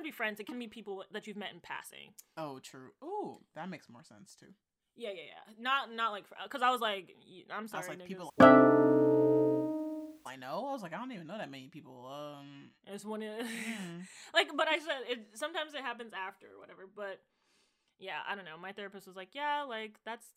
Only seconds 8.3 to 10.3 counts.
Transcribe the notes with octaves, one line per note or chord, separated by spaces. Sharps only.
C3 C4 D4 D#4 A4 E5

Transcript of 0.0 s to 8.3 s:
to be friends it can be people that you've met in passing oh, true. Ooh, that makes more sense too. yeah yeah yeah not not like because i was like I'm I sorry was like, niggas. people